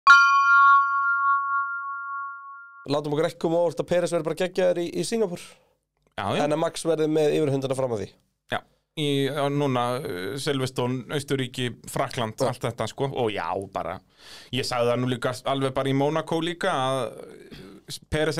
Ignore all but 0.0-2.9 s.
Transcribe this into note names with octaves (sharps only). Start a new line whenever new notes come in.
C#6 F6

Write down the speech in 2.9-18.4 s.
látum okkur ekki koma orð að Peres verður bara geggjaður í, í Singapur Já, já, en að Max verði með yfirhundana fram að því. Já Í, núna, uh, Selvestón, Austuríki, Frakland, allt þetta sko. Og já, bara, ég sagði það nú líka alveg bara í Monaco líka að Peres